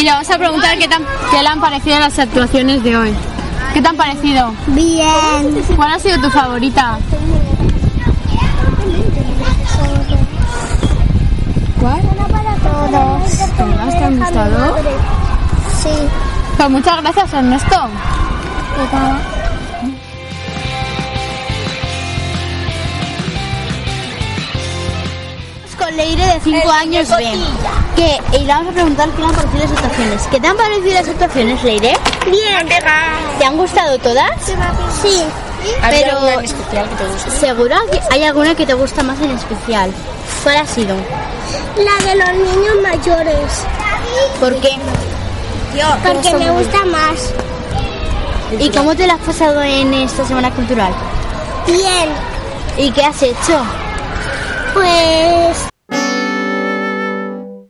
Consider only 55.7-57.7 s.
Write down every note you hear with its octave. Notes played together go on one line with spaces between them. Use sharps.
G3 B3 C#4 D4 A4 B4